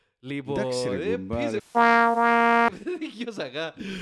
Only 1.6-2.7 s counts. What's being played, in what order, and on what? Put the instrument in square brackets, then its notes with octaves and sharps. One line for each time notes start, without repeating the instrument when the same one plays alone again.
[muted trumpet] A#3
A#3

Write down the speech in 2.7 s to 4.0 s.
πείσαι, δεν δικαιώσα καν. Και